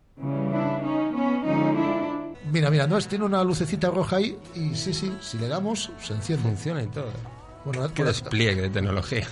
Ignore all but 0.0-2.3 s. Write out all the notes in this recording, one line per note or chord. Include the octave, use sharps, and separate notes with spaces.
C#3 E3 G3
D4 E4
C#4 D#4
B3 C#4
D3 F3 G#3 C#4 D#4
D4 E4